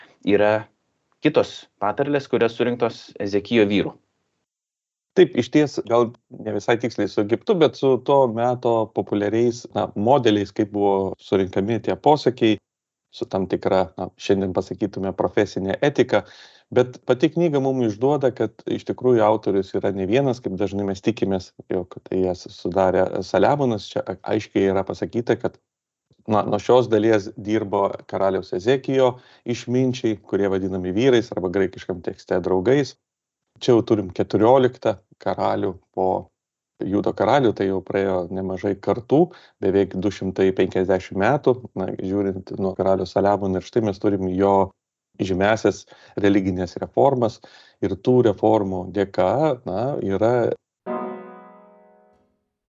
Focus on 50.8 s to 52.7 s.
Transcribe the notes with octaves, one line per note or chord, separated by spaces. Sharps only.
F#3 G#3 B3 F#4 C5 F5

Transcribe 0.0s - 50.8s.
yra kitos patarlės, kurios surinktos Ezekijo vyrų. Taip, iš ties, gal ne visai tiksliai su Egiptu, bet su to meto populiariais na, modeliais, kaip buvo surinkami tie posakiai, su tam tikra, na, šiandien pasakytume, profesinė etika. Bet pati knyga mums išduoda, kad iš tikrųjų autorius yra ne vienas, kaip dažnai mes tikimės, jog tai jas sudarė Saliamonas. Čia aiškiai yra pasakyta, kad na, nuo šios dalies dirbo karaliaus Ezekijo išminčiai, kurie vadinami vyrais arba graikiškam tekste draugais. Čia jau turim 14 karalių po Judo karalių, tai jau praėjo nemažai kartų, beveik 250 metų, na, žiūrint nuo karalių Saliamono ir štai mes turim jo žymesias religinės reformas ir tų reformų dėka na, yra